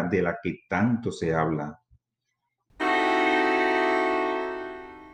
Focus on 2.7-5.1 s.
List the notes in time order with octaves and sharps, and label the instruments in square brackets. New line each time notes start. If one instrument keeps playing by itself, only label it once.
[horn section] C4 D#4 E4 F#4 G4 A4